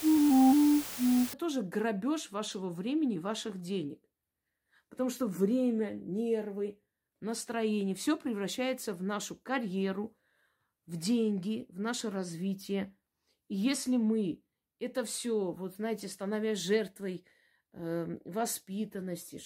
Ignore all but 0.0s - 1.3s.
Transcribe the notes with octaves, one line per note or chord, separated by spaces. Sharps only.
D#4
D4
C4
D4
B3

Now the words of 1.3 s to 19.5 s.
тоже грабеж вашего времени, ваших денег. Потому что время, нервы, настроение, все превращается в нашу карьеру, в деньги, в наше развитие. И если мы это все, вот знаете, становясь жертвой э, воспитанности,